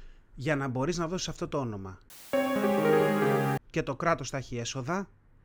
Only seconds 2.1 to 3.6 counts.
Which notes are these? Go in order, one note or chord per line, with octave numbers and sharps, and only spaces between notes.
C4 C#5
G#3
G4
D#3
A#4
G#4
G#3
C#3 G4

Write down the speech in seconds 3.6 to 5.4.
Και το κράτος θα έχει έσοδα